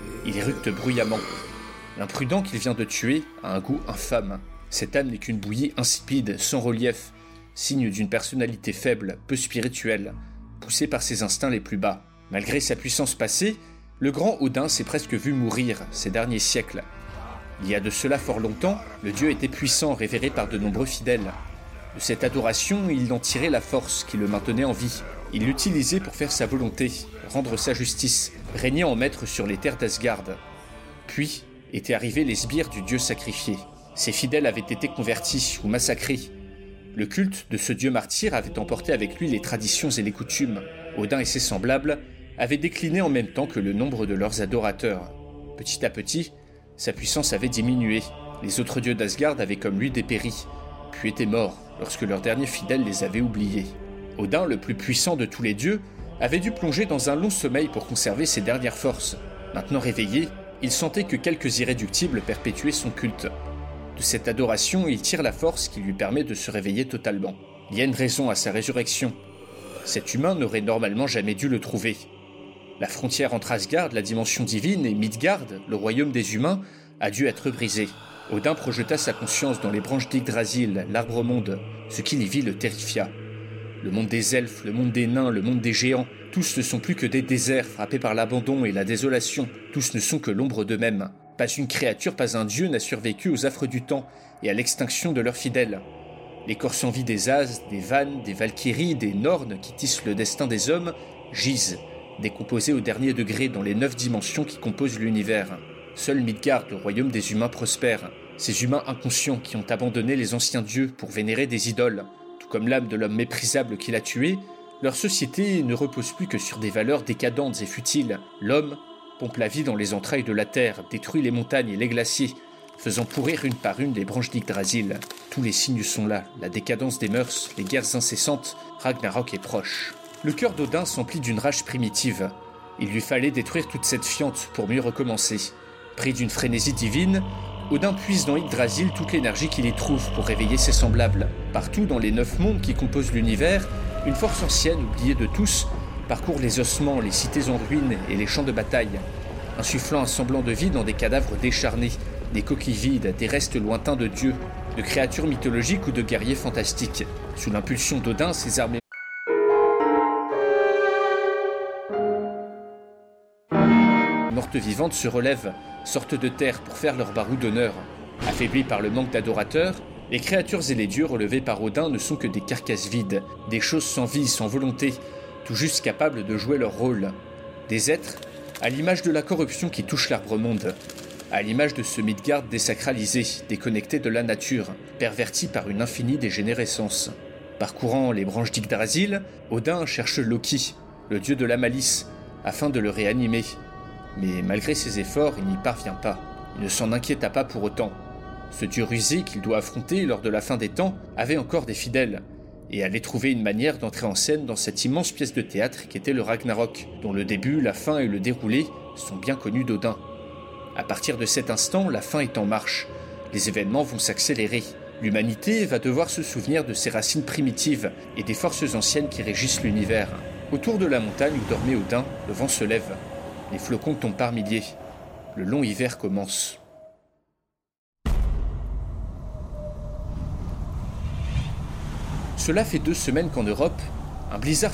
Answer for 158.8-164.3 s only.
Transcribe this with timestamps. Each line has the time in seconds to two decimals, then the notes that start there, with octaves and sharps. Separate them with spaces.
158.92 F#6 C#7
159.27 E4 G#4 A#4
159.49 F5 G#5 C6
159.80 D4 D#4 A4 B4 F5 A#5
160.31 G4 G#4 C#5 D#5
161.89 G#3 F5
163.51 E3 G3 A#3 D#4